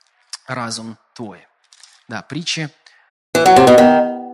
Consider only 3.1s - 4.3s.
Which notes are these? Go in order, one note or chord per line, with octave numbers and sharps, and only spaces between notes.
E3
F#3
C3
B2
D#3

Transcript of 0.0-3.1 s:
разум твой. Да, притчи,